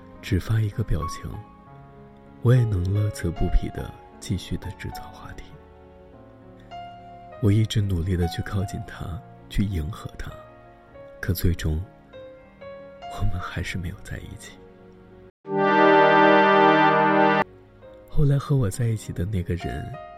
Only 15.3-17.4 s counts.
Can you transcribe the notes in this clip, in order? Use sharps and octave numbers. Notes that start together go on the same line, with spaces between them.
D#3 G3 D4 G4
G4